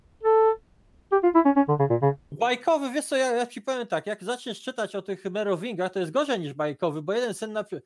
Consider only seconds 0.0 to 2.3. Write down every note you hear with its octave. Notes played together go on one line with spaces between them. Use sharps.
A4
G4
F4
E4
C#4
C#4
D3
C#3
A#2
C#3